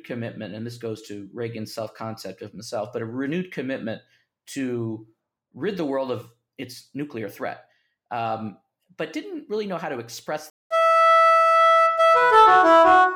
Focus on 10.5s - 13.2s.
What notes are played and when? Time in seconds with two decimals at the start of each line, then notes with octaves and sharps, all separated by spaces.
10.72 E5
11.99 E5
12.15 B4
12.31 A4
12.47 F#4
12.63 E4
12.84 F#4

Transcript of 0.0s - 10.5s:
commitment, and this goes to Reagan's self concept of himself, but a renewed commitment to rid the world of its nuclear threat, um, but didn't really know how to express